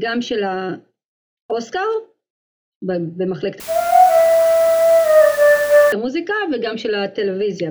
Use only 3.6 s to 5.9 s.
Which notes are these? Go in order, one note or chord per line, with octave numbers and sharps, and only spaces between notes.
E5
F5
F#5
E5
D#5
D5
D5
D5